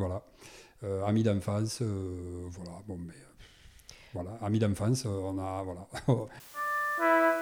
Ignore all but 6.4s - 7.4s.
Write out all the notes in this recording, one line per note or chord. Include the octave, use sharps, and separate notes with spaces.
D5
E4 B4